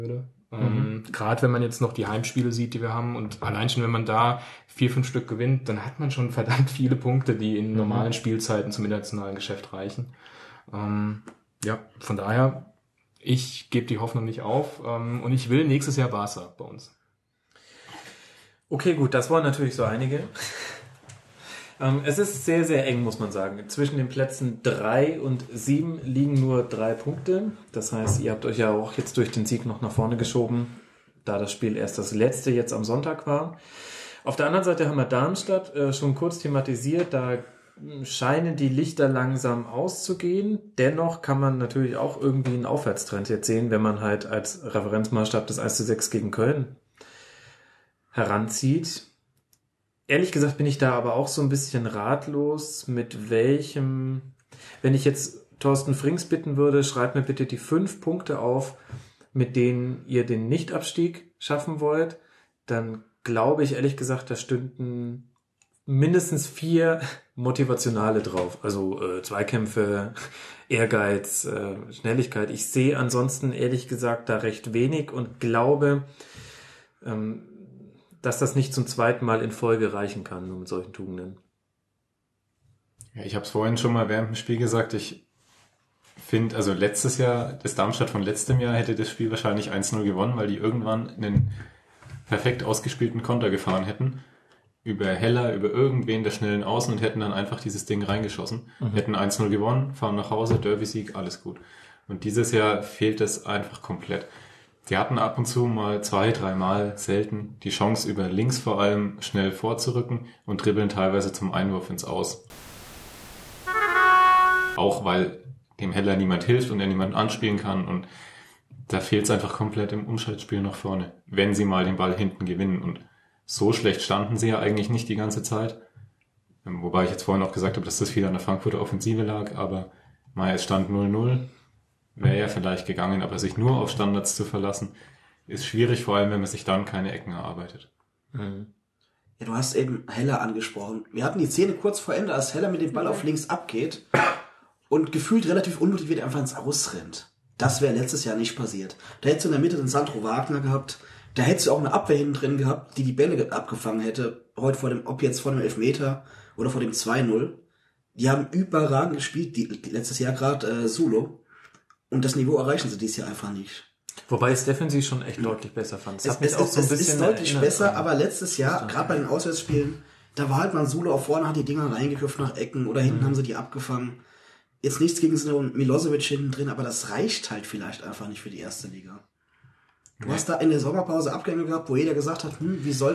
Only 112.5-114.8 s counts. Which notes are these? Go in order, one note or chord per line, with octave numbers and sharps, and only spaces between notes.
F#4
A4
G#4
F4
F#4